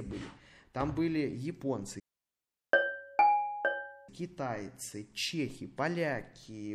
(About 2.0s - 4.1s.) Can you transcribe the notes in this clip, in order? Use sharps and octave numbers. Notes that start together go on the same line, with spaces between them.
C#5
G#5
C#5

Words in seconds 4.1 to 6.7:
китайцы, чехи, поляки,